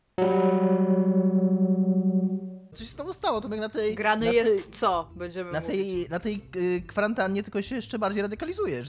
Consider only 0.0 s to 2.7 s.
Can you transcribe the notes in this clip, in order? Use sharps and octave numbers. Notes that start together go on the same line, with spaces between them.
F#3 G3